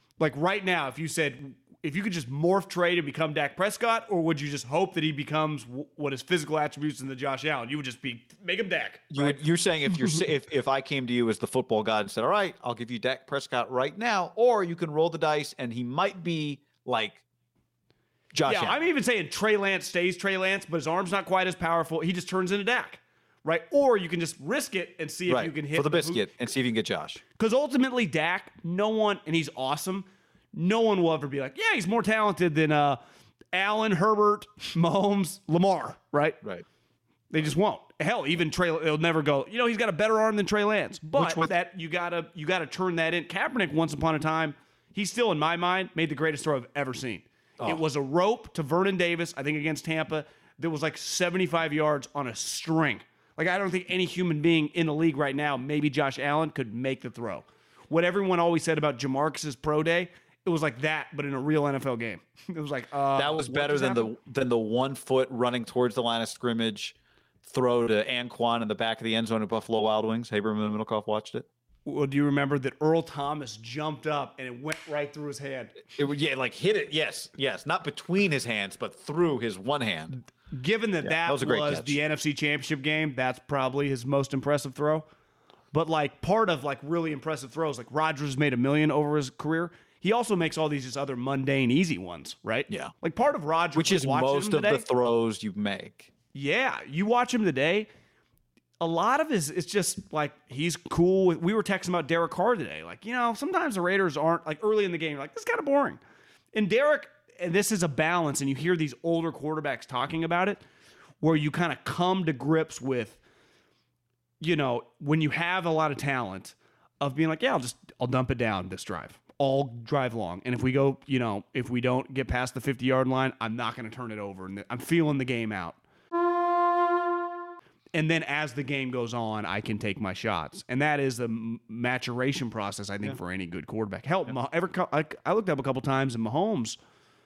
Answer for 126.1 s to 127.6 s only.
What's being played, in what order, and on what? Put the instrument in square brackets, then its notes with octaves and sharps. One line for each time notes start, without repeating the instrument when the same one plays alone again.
[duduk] F4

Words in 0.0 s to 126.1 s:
like right now, if you said if you could just morph Trey and become Dak Prescott, or would you just hope that he becomes w- what his physical attributes in the Josh Allen? You would just be make him Dak. You would, you're saying if you're if if I came to you as the football god and said, "All right, I'll give you Dak Prescott right now," or you can roll the dice and he might be like Josh yeah, Allen. I'm even saying Trey Lance stays Trey Lance, but his arm's not quite as powerful. He just turns into Dak, right? Or you can just risk it and see if right you can hit for the biscuit and see if you can get Josh. Because ultimately, Dak, no one, and he's awesome. No one will ever be like, yeah, he's more talented than uh, Allen, Herbert, Mahomes, Lamar, right? Right. They just won't. Hell, even Trey, they'll never go. You know, he's got a better arm than Trey Lance, but Which that you gotta you gotta turn that in. Kaepernick, once upon a time, he's still in my mind made the greatest throw I've ever seen. Oh. It was a rope to Vernon Davis, I think against Tampa, that was like 75 yards on a string. Like I don't think any human being in the league right now, maybe Josh Allen, could make the throw. What everyone always said about Jamarcus's pro day, it was like that, but in a real NFL game. It was like uh, That was better than happened? the than the one foot running towards the line of scrimmage throw to Anquan in the back of the end zone at Buffalo Wild Wings. Haberman and Middlekauff watched it. Well, do you remember that Earl Thomas jumped up and it went right through his hand? It would yeah, like hit it. Yes, yes, not between his hands, but through his one hand. Given that that, that was was, a great catch. the NFC Championship game, that's probably his most impressive throw. But like part of like really impressive throws, like Rodgers made a million over his career. He also makes all these just other mundane, easy ones, right? Yeah. Like part of Rodgers, Which is most of today- the throws you make. Yeah, you watch him today. A lot of his, it's just like he's cool. With, we were texting about Derek Carr today. Like, you know, sometimes the Raiders aren't like early in the game. You're like, this is kind of boring. And Derek, and this is a balance. And you hear these older quarterbacks talking about it, where you kind of come to grips with, you know, when you have a lot of talent, of being like, yeah, I'll just I'll dump it down this drive. All drive long. And if we go, you know, if we don't get past the 50 yard line, I'm not going to turn it over. And I'm feeling the game out.